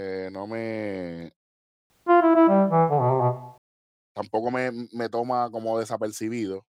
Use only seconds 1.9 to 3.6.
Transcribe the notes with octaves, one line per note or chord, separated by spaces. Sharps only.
F4
E4
E4
G3
E3
D3
B2
C3
B2